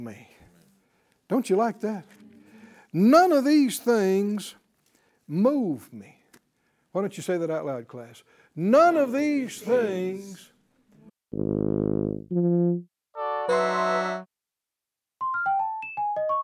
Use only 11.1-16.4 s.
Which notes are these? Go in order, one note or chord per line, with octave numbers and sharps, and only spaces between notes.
G#1
F3
F#4 A4 D5
F#3 D4 D#4 B4 E5 C6
C6
F6
G5
A5
E7
G#5
D#5
C#6